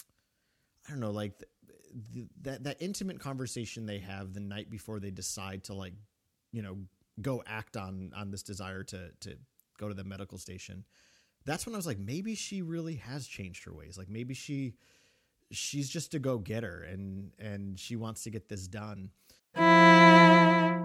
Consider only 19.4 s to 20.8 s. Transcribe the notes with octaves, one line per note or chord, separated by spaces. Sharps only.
F3 E4